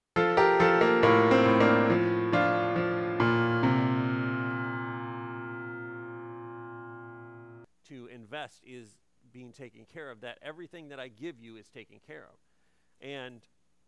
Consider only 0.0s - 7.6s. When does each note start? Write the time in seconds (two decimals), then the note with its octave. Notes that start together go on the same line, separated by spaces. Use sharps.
0.16 F3 F4 A4
0.37 G4 A#4
0.60 F3 F4 A4
0.81 A#3
1.03 A2 A#3
1.31 C4
1.45 A2
1.60 A#3 D4
1.90 F3
2.32 F3 D4 F4
2.76 F3
3.20 A#2
3.63 C3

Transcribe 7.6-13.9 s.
to invest is being taken care of, that everything that I give you is taken care of. And